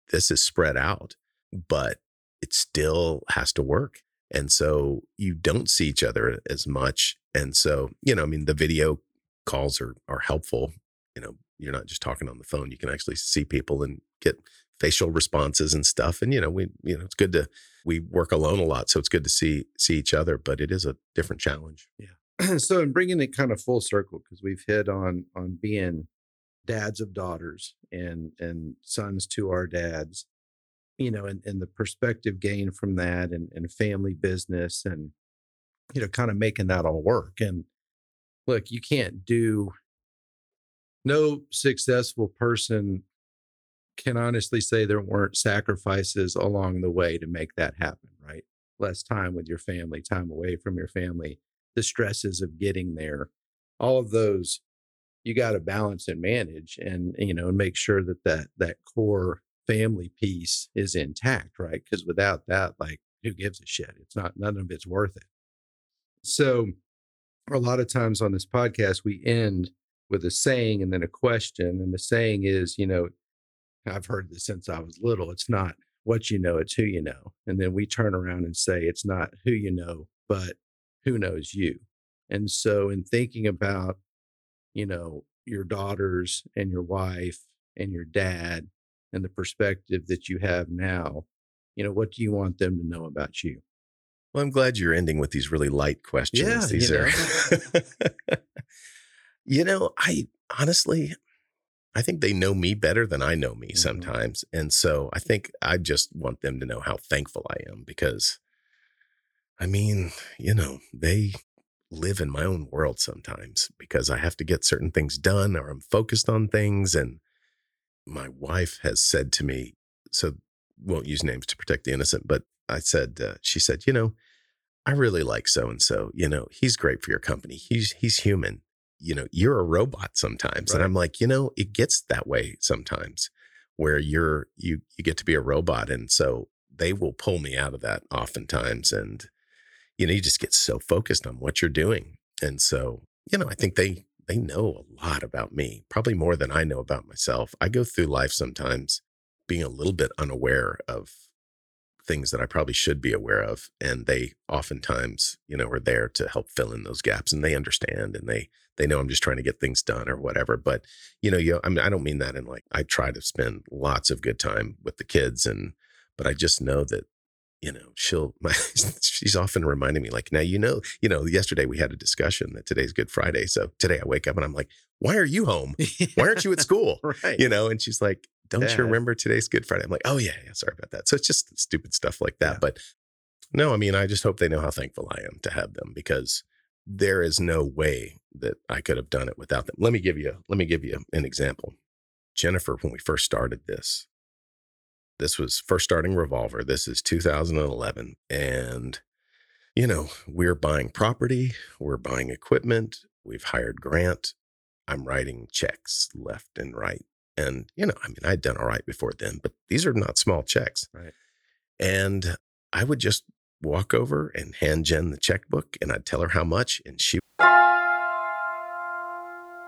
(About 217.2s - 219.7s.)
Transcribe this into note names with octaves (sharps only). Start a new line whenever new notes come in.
F4 E5 F5 G#5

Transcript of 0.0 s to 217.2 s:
This is spread out but it still has to work. And so you don't see each other as much. And so, you know, I mean, the video calls are are helpful. You know, you're not just talking on the phone. You can actually see people and get facial responses and stuff. And you know, we you know, it's good to we work alone a lot, so it's good to see see each other. But it is a different challenge. Yeah. so in bringing it kind of full circle, because we've hit on on being dads of daughters and and sons to our dads you know, and, and the perspective gained from that and, and family business and, you know, kind of making that all work. And look, you can't do, no successful person can honestly say there weren't sacrifices along the way to make that happen, right? Less time with your family, time away from your family, the stresses of getting there, all of those you got to balance and manage and you know and make sure that that that core family piece is intact, right? Because without that, like, who gives a shit? It's not, none of it's worth it. So, a lot of times on this podcast, we end with a saying and then a question. And the saying is, you know, I've heard this since I was little. It's not what you know, it's who you know. And then we turn around and say, it's not who you know, but who knows you. And so, in thinking about, you know, your daughters and your wife and your dad and the perspective that you have now, you know, what do you want them to know about you? Well, I'm glad you're ending with these really light questions. Yeah, these you are, know. you know, I honestly, I think they know me better than I know me Mhm. sometimes. And so I think I just want them to know how thankful I am because I mean, you know, they live in my own world sometimes because I have to get certain things done or I'm focused on things. And my wife has said to me, so won't use names to protect the innocent, but I said, uh, she said, you know, I really like so and so. You know, he's great for your company. He's he's human. You know, you're a robot sometimes, and I'm like, you know, it gets that way sometimes, where you're you you get to be a robot, and so they will pull me out of that oftentimes, and you know, you just get so focused on what you're doing, and so you know, I think they they know a lot about me, probably more than I know about myself. I go through life sometimes being a little bit unaware of things that I probably should be aware of. And they oftentimes, you know, are there to help fill in those gaps and they understand and they, they know I'm just trying to get things done or whatever. But, you know, you, I mean, I don't mean that in like, I try to spend lots of good time with the kids and, but I just know that, you know, she'll, my, she's often reminding me like, now, you know, you know, yesterday we had a discussion that today's Good Friday. So today I wake up and I'm like, why are you home? Why aren't you at school? right. you know, and she's like, don't Yeah. you remember today's Good Friday? I'm like, oh yeah, yeah, sorry about that. So it's just stupid stuff like that. Yeah. But no, I mean, I just hope they know how thankful I am to have them because there is no way that I could have done it without them. Let me give you, let me give you an example. Jennifer, when we first started this, this was first starting Revolver. This is 2011. And, you know, we're buying property, we're buying equipment, we've hired Grant. I'm writing checks left and right. And, you know, I mean, I'd done all right before then, but these are not small checks. Right. And I would just walk over and hand Jen the checkbook and I'd tell her how much and she